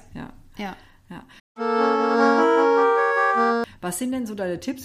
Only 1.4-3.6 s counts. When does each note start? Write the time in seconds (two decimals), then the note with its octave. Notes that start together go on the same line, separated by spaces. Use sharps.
1.59 A#3 A4
1.78 C#4
1.98 A#3
2.18 C#4 A#4
2.37 E4
2.57 C#4
2.77 G4
2.97 C#5
3.16 G4
3.36 A#3